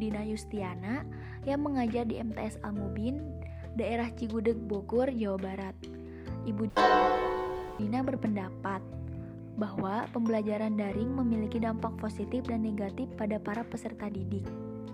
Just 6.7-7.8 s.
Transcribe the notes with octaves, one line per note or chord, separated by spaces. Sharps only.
F#4 A4 B4 C5